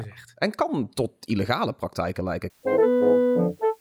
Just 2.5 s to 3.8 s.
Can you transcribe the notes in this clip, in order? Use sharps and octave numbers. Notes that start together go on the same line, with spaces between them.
G#2 E3 C4 C5
A4
B3 B4
G#2 E3
F2 D3 F3
A4